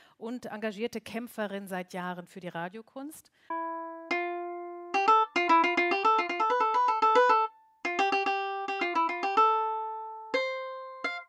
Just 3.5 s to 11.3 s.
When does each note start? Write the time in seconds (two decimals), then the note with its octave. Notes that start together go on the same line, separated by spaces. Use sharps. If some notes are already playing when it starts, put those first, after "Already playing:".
Already playing: E4
4.11 F4
4.94 G4
5.08 A4
5.36 F4
5.49 E4
5.64 F4
5.77 F4
5.91 G4
6.04 A4
6.18 F4
6.29 F4
6.40 A4
6.50 B4
6.60 A4
6.74 B4
6.88 A4
7.02 A4
7.15 B4
7.29 A4
7.85 F4
7.99 G4
8.12 G4
8.26 G4
8.68 G4
8.81 F4
8.95 E4
9.09 F4
9.23 G4
9.37 A4
10.34 C5
11.04 F5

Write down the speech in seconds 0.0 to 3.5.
und engagierte Kämpferin seit Jahren für die Radiokunst.